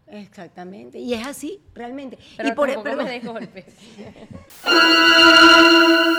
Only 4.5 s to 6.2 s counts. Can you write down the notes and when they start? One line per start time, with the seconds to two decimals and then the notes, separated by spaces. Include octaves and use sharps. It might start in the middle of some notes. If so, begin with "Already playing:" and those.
4.66 E4 F6 F#6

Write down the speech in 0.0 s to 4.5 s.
Exactamente. Y es así, realmente. Pero y por perdón, me des golpes.